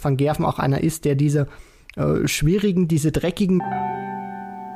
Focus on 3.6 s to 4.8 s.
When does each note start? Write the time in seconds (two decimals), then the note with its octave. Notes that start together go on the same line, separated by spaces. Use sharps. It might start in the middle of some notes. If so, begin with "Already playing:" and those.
Already playing: C3 G3 G5 A5
3.71 F#5
3.89 G3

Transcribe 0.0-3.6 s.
Van Gerven auch einer ist, der diese äh, schwierigen, diese dreckigen